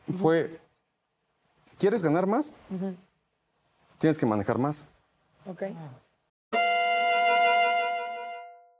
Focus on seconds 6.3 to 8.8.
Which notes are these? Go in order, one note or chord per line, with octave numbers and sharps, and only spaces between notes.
B4 F5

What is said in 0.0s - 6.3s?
fue, ¿quieres ganar más? Tienes que manejar más. Ok,